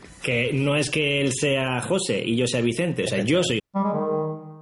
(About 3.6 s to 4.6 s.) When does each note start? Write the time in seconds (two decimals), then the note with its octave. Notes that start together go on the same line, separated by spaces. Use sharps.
3.75 G3
3.84 G#3
3.93 D#3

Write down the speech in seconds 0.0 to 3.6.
que no es que él sea José y yo sea Vicente, o sea, yo soy